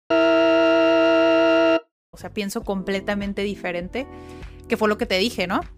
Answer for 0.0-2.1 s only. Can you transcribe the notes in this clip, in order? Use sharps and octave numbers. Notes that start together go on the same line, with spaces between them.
E4 A#4 E5 F6